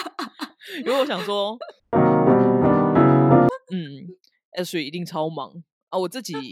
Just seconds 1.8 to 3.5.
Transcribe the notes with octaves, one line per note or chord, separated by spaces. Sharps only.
C3 D#3 F#3 A#3
B2 G3 C4
D#3 G3 B3 D4
C#3 F#3 B3 E4
C3 F3 A#3 D4 F4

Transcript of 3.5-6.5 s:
嗯，S 一定超忙 啊，我自己